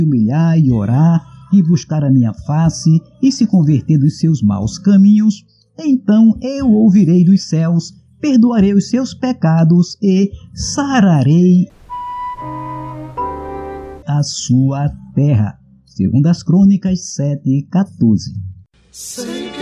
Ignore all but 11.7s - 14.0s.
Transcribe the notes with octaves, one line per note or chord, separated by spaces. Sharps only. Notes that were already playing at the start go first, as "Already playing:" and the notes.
B5
C3 D#4 B5
D2 C4 G4 B4 B5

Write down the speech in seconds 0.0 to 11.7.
humilhar e orar, e buscar a minha face, e se converter dos seus maus caminhos, então eu ouvirei dos céus, perdoarei os seus pecados e sararei